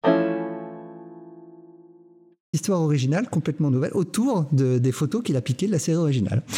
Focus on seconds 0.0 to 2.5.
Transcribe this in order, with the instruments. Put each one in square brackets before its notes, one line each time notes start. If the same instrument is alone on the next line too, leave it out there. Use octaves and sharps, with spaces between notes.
[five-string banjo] E3 F3 A3 C#4 E4